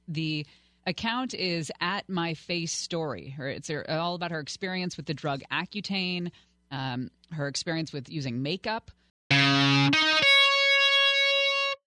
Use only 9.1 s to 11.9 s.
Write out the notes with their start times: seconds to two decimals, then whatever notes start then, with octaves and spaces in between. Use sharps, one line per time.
9.31 C#3
9.93 D#4
10.23 C#5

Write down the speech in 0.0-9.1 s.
The account is at my face story. It's all about her experience with the drug Accutane, um, her experience with using makeup,